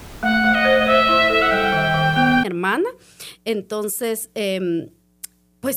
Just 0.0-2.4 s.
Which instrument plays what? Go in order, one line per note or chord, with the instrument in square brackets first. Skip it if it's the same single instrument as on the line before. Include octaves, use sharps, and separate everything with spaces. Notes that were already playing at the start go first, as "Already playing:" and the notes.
[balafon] A3 [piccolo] F#5
[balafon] A3
[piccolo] D#5
[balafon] C5
[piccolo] D#5
[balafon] C5 [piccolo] E5
[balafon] E4
[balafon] A4 [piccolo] E5
[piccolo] F#5
[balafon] G3 [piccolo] G5
[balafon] D#3
D#3
B3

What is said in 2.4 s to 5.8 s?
hermana. Entonces, em, pues